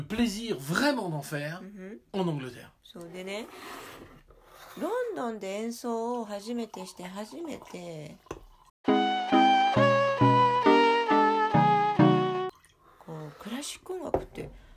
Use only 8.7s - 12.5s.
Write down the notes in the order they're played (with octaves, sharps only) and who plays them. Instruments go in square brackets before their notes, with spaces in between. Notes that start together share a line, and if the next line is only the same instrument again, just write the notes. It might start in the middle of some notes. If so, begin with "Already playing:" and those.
[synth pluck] G#3 C4 E4 G#4 [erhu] F#5
[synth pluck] G#3 C4 E4 G#4 [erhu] G5
[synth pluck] B2 G#3 C#4 [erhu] C#5
[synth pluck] B2 G#3 C#4 [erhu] B4
[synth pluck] G#3 B3 D4 G4 [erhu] A#4
[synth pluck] G#3 B3 D4 G4 [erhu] A4
[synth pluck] C#3 E3 G3 A#3 D#4 [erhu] G#4
[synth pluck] C#3 E3 G3 A#3 D#4 [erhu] F#4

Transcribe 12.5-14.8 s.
こうクラシック音楽って